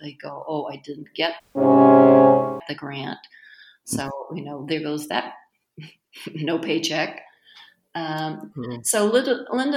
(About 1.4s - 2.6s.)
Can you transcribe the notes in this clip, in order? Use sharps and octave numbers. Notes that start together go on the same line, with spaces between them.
G#2 C3 C#4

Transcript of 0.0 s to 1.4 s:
they go, Oh, I didn't get